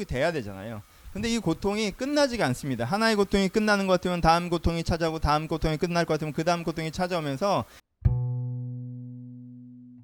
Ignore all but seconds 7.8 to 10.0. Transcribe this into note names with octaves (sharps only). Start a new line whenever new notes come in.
B2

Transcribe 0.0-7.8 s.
돼야 되잖아요. 근데 이 고통이 끝나지가 않습니다. 하나의 고통이 끝나는 것 같으면 다음 고통이 찾아오고 다음 고통이 끝날 것 같으면 그 다음 고통이 찾아오면서